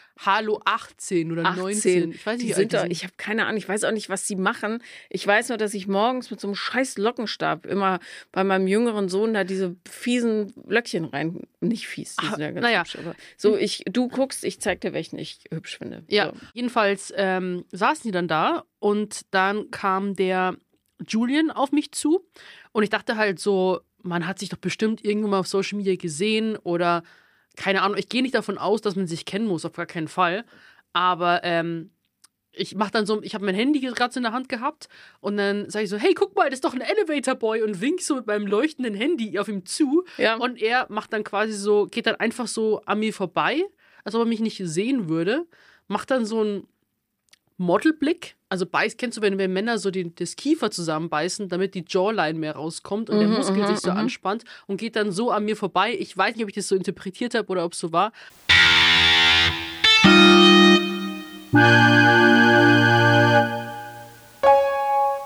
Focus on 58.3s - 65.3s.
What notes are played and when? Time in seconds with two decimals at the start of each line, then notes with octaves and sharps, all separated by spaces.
58.50 E2
59.85 A4
60.04 G3 D#4 F4 D#5
61.53 A#2 D4 G#5 F#6 G6
64.43 C#5 G#5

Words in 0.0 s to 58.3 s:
Hallo 18 oder 18. 19. Ich weiß nicht, die sind doch, ich habe keine Ahnung, ich weiß auch nicht, was sie machen. Ich weiß nur, dass ich morgens mit so einem scheiß Lockenstab immer bei meinem jüngeren Sohn da diese fiesen Löckchen rein, nicht fies, die sind ja ganz naja. hübsch, aber so ich, du guckst, ich zeig dir, welchen ich hübsch finde. Ja, So. jedenfalls ähm, saßen die dann da und dann kam der Julian auf mich zu und ich dachte halt so, man hat sich doch bestimmt irgendwo mal auf Social Media gesehen oder keine Ahnung, ich gehe nicht davon aus, dass man sich kennen muss, auf gar keinen Fall. Aber ähm, ich mach dann so, ich habe mein Handy gerade so in der Hand gehabt und dann sage ich so, hey, guck mal, das ist doch ein Elevator Boy und wink so mit meinem leuchtenden Handy auf ihm zu. Ja. Und er macht dann quasi so, geht dann einfach so an mir vorbei, als ob er mich nicht sehen würde, macht dann so einen Modelblick. Also beißt, kennst du, wenn, wenn Männer so den, das Kiefer zusammenbeißen, damit die Jawline mehr rauskommt und der Muskel sich so anspannt und geht dann so an mir vorbei. Ich weiß nicht, ob ich das so interpretiert habe oder ob es so war,